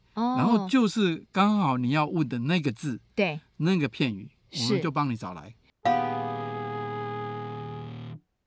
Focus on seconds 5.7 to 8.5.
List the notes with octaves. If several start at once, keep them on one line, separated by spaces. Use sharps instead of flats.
A#2 D#3 B3 G4 G#4 F5